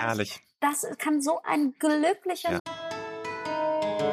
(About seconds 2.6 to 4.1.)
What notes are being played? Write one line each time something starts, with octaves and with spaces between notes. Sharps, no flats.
E4
A4
B4
D#4
G#3
D3